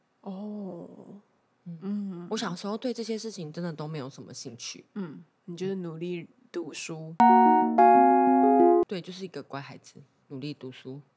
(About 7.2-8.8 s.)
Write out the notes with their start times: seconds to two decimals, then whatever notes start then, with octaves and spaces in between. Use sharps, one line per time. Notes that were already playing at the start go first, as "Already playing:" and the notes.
Already playing: A#3 F#5 A#5
7.29 F#4
7.46 D#4
7.62 A#3
7.78 F#4 F5 G#5
7.95 C4
8.11 F#4
8.27 C4
8.43 G#4
8.60 F4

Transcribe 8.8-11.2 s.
对，就是一个乖孩子，努力读书，